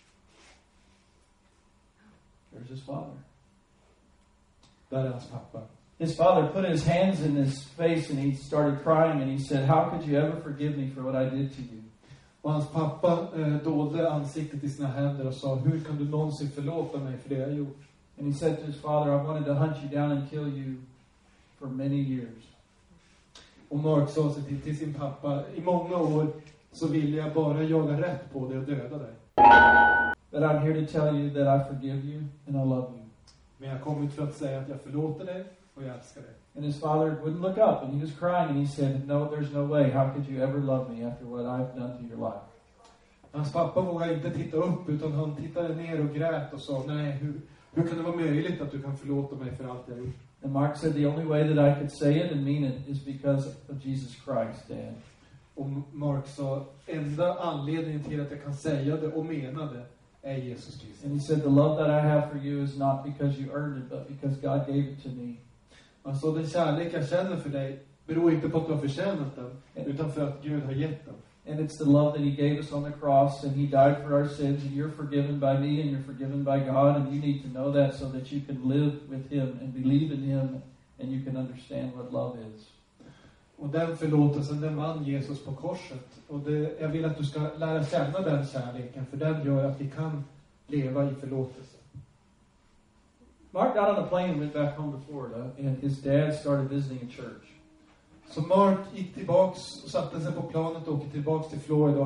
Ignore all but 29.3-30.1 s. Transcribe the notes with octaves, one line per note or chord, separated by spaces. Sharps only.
G#5
A#5
F#6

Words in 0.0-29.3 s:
There's his father. Hans pappa. His father put his hands in his face and he started crying and he said, How could you ever forgive me for what I did to you? Och hans pappa eh, dolde ansiktet i sina händer och sa, hur kan du någonsin förlåta mig för det jag gjort? And he said to his father, I wanted to hunt you down and kill you for many years. Och Mark sa till, till sin pappa, i många år så ville jag bara jaga rätt på dig och döda dig.